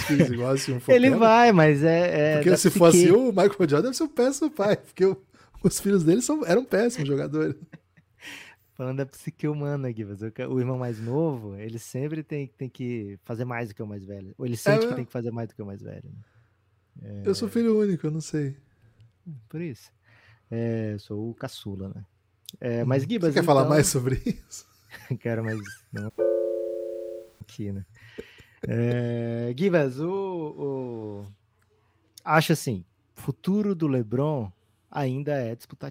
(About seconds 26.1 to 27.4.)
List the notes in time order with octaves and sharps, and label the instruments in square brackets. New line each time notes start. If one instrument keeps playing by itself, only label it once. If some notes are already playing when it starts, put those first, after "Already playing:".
[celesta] F4 A4 C5 C#5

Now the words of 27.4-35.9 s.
aqui, né? É, Gibas, o, o... acho assim, futuro do LeBron ainda é disputar